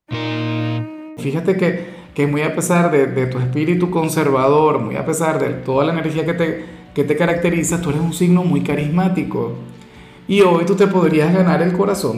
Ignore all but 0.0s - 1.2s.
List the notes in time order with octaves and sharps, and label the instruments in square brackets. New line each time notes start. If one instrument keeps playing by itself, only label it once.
[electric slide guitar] A#2 A#4 [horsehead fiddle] D#4